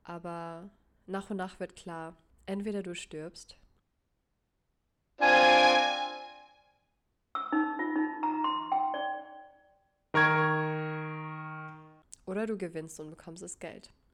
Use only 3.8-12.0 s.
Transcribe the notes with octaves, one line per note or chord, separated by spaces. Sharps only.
C4 D4 F4 G#5
E6
D#4
F4
D#4
A#5
C6
G5
D5
D#3 A#4 C#6 G#6